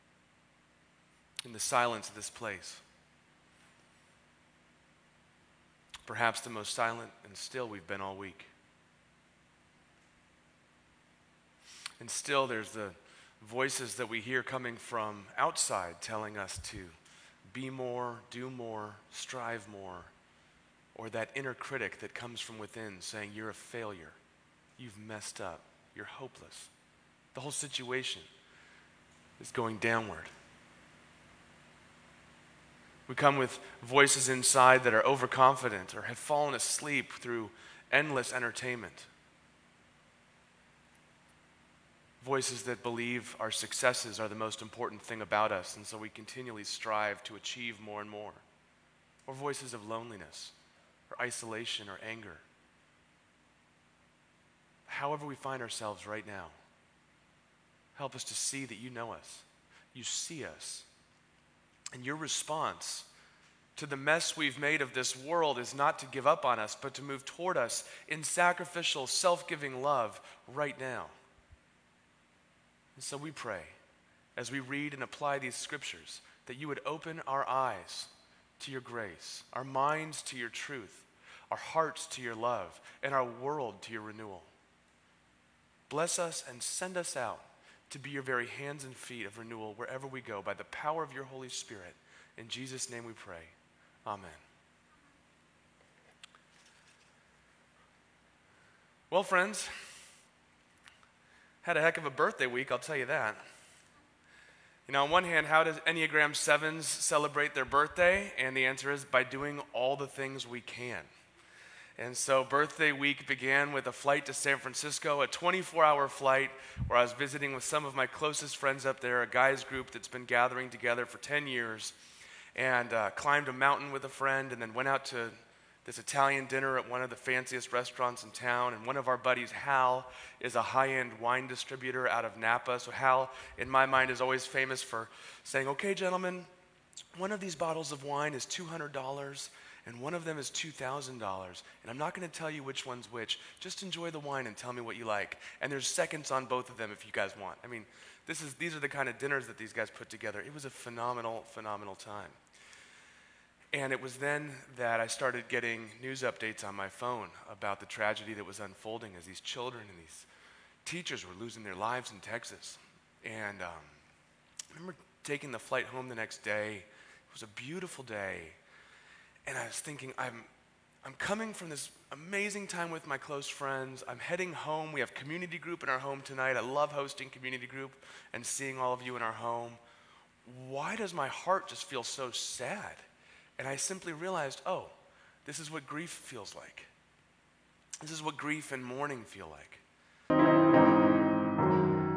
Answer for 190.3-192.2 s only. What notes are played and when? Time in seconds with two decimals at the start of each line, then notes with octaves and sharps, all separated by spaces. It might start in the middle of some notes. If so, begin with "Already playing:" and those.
Already playing: F#2 D#3 F#3 C4 D#4
190.39 E4
190.45 C4 D#4
190.69 E4
190.73 G#2 E3 C4 D#4
191.58 F#2 D#3 F#3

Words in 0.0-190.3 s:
in the silence of this place, perhaps the most silent and still we've been all week. And still, there's the voices that we hear coming from outside telling us to be more, do more, strive more, or that inner critic that comes from within saying, You're a failure, you've messed up, you're hopeless. The whole situation is going downward. We come with voices inside that are overconfident or have fallen asleep through endless entertainment. Voices that believe our successes are the most important thing about us, and so we continually strive to achieve more and more. or voices of loneliness or isolation or anger. However, we find ourselves right now, help us to see that you know us, you see us, and your response to the mess we've made of this world is not to give up on us, but to move toward us in sacrificial, self giving love right now. And so we pray as we read and apply these scriptures that you would open our eyes to your grace, our minds to your truth, our hearts to your love, and our world to your renewal. Bless us and send us out to be your very hands and feet of renewal wherever we go by the power of your Holy Spirit. In Jesus' name we pray. Amen. Well, friends, had a heck of a birthday week, I'll tell you that. You know, on one hand, how does Enneagram 7s celebrate their birthday? And the answer is by doing all the things we can. And so, birthday week began with a flight to San Francisco, a 24 hour flight where I was visiting with some of my closest friends up there, a guys group that's been gathering together for 10 years, and uh, climbed a mountain with a friend, and then went out to this Italian dinner at one of the fanciest restaurants in town. And one of our buddies, Hal, is a high end wine distributor out of Napa. So, Hal, in my mind, is always famous for saying, Okay, gentlemen, one of these bottles of wine is $200 and one of them is $2,000. And I'm not going to tell you which one's which. Just enjoy the wine and tell me what you like. And there's seconds on both of them if you guys want. I mean, this is, these are the kind of dinners that these guys put together. It was a phenomenal, phenomenal time. And it was then that I started getting news updates on my phone about the tragedy that was unfolding as these children and these teachers were losing their lives in Texas. And um, I remember taking the flight home the next day. It was a beautiful day. And I was thinking, I'm, I'm coming from this amazing time with my close friends. I'm heading home. We have community group in our home tonight. I love hosting community group and seeing all of you in our home. Why does my heart just feel so sad? And I simply realized, oh, this is what grief feels like. This is what grief and mourning feel like.